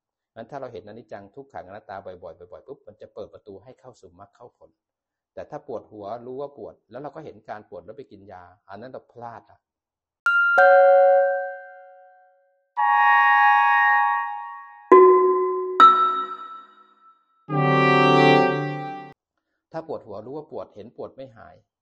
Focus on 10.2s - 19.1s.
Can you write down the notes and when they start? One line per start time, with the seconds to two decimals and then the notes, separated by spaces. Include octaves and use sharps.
10.26 F6
10.58 C#5 F#5 G6
12.78 G#5 A#5 C#6
14.92 F#4
15.80 E6
17.50 D3 F#3 C4 G4